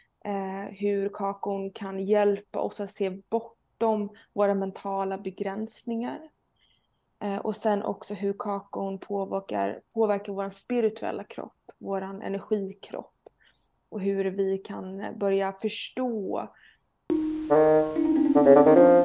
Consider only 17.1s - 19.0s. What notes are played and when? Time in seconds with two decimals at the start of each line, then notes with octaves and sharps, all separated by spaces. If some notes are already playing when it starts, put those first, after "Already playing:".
Already playing: D#4 F4
17.50 D3
17.55 D#3
17.96 D4 E4
18.05 C#4 D#4
18.16 C4 D4
18.25 C#4
18.35 D3 C4
18.46 C#3 C4
18.55 D3 C#4
18.66 D#3 C#4
18.75 F3 C4 D4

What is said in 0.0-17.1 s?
eh, hur kakon kan hjälpa oss att se bortom våra mentala begränsningar. Eh, och sen också hur kakon påverkar, påverkar vår spirituella kropp, vår energikropp. Och hur vi kan börja förstå